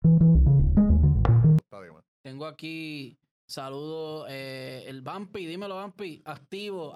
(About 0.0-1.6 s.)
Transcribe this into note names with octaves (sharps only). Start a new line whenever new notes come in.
E3
E3
C2
C#3
D1
G#3
D#2
D3
A1
A#2
D#3